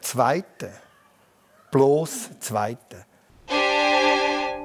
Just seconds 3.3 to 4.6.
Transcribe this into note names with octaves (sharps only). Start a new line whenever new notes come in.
D4 G4 C5 G#5